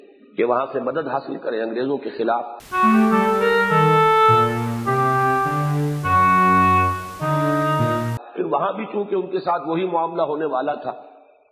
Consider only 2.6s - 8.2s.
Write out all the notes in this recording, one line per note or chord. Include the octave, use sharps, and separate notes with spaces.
F#4
A3
G4
G3 A4
A#4
D#3 A4
A#2
C3 G4
D3
F#2 F#4
D3 D#4
A#2